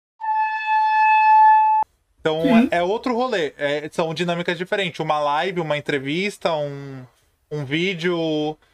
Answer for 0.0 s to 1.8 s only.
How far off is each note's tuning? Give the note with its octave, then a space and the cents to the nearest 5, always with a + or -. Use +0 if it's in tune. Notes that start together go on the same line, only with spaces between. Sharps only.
A5 -25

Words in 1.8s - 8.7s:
Então é, é, outro rolê. É, são dinâmicas diferentes. Uma live, uma entrevista, um um vídeo